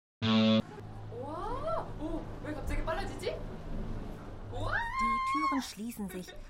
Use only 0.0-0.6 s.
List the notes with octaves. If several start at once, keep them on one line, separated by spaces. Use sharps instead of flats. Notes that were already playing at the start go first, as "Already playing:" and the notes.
A2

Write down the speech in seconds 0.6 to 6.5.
Augen schließen sich